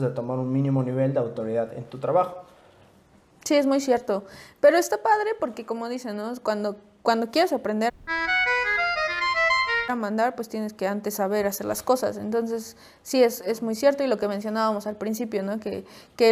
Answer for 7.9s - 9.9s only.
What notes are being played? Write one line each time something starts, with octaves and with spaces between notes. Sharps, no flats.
E4
F#5
B4
G#4
F5
D#5
F4
C6
E5
C6
A#4